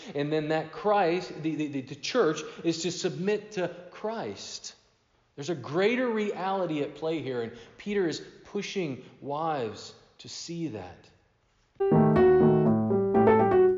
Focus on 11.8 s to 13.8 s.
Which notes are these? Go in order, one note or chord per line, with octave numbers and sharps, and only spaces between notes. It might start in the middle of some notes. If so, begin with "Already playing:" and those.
Already playing: G4
D#3 A3
D#2 F#4
D#3 A3
A2
G3
A2 G4
A4
G3 G4
F#4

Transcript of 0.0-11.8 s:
And then that Christ, the, the, the church, is to submit to Christ. There's a greater reality at play here, and Peter is pushing wives to see that.